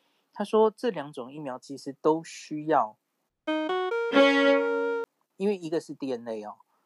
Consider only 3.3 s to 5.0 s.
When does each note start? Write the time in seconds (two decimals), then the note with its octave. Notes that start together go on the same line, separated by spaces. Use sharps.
3.48 D#4
3.69 F#4
3.91 A#4
4.12 C#4 A#4